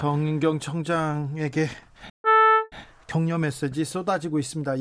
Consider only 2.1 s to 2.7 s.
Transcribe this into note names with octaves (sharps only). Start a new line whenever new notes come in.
A4